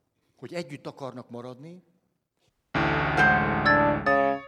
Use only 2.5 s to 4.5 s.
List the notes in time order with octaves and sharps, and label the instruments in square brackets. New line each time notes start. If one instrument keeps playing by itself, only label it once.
[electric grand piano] A1 D2 A2
[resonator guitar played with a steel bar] G#3 C5 F#5 [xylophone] F6
[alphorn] D4 [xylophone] E6 G#6 A6
[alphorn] C#3 [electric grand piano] C#5 D#6 [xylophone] A6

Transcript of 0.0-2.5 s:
hogy együtt akarnak maradni,